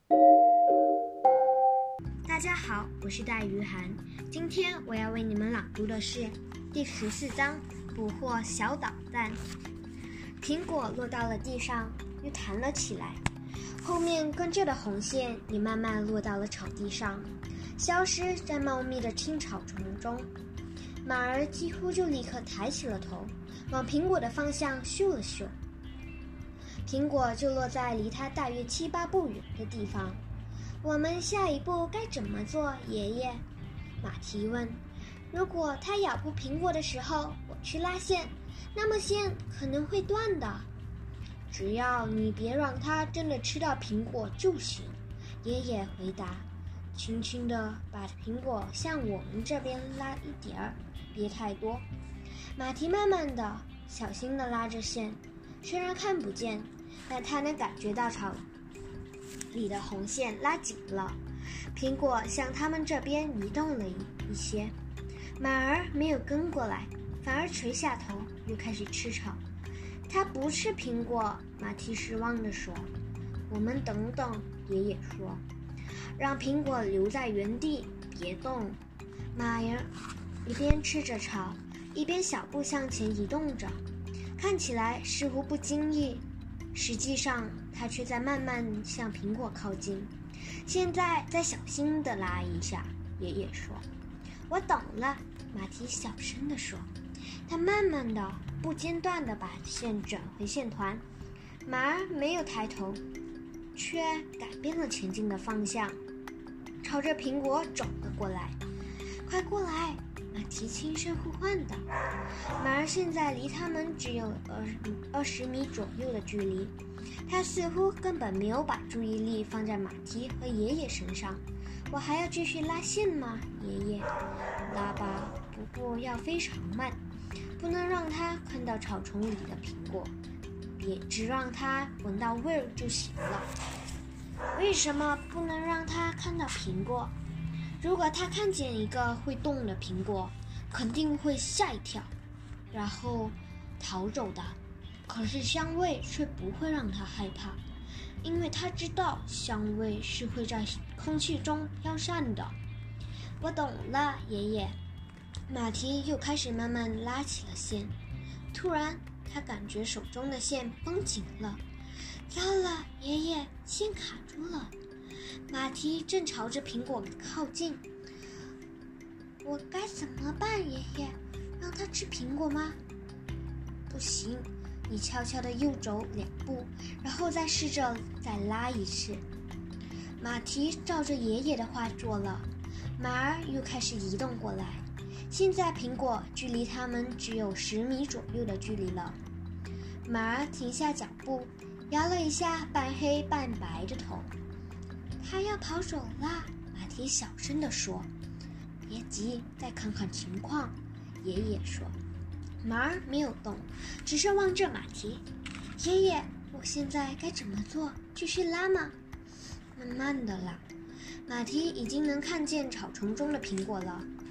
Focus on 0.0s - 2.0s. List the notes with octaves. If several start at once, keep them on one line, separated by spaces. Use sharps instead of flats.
D#4 G4 A#4 C#5 F5
D#4 G4 A#4 C#5
C5 G5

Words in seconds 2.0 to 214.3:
大家好，我是戴于涵。今天我要为你们朗读的是第十四章《捕获小导弹》。苹果落到了地上，又弹了起来。后面跟着的红线也慢慢落到了草地上，消失在茂密的青草丛中。马儿几乎就立刻抬起了头，往苹果的方向嗅了嗅。苹果就落在离它大约七八步远的地方。我们下一步该怎么做，爷爷？马蹄问。如果它咬破苹果的时候，我去拉线，那么线可能会断的。只要你别让它真的吃到苹果就行。爷爷回答，轻轻地把苹果向我们这边拉一点儿，别太多。马蹄慢慢的、小心地拉着线。虽然看不见，但他能感觉到草里的红线拉紧了。苹果向他们这边移动了一一些，马儿没有跟过来，反而垂下头，又开始吃草。他不吃苹果，马蹄失望地说：“我们等等。”爷爷说：“让苹果留在原地，别动。”马儿一边吃着草，一边小步向前移动着。看起来似乎不经意，实际上它却在慢慢向苹果靠近。现在再小心地拉一下，爷爷说：“我懂了。”马蹄小声地说。他慢慢的、不间断地把线转回线团。马儿没有抬头，却改变了前进的方向，朝着苹果走了过来。快过来！马蹄轻声呼唤道：“马儿现在离他们只有二二十米左右的距离，他似乎根本没有把注意力放在马蹄和爷爷身上。我还要继续拉线吗，爷爷？拉吧，不过要非常慢，不能让他看到草丛里的苹果，别只让他闻到味儿就行了。为什么不能让他看到苹果？”如果他看见一个会动的苹果，肯定会吓一跳，然后逃走的。可是香味却不会让他害怕，因为他知道香味是会在空气中飘散的。我懂了，爷爷。马蹄又开始慢慢拉起了线。突然，他感觉手中的线绷紧了。糟了，爷爷，线卡住了。马蹄正朝着苹果靠近，我该怎么办，爷爷？让他吃苹果吗？不行，你悄悄地右走两步，然后再试着再拉一次。马蹄照着爷爷的话做了，马儿又开始移动过来。现在苹果距离他们只有十米左右的距离了。马儿停下脚步，摇了一下半黑半白的头。他要跑走了，马蹄小声地说：“别急，再看看情况。”爷爷说。马儿没有动，只是望着马蹄。爷爷，我现在该怎么做？继续拉吗？慢慢的拉。马蹄已经能看见草丛中的苹果了，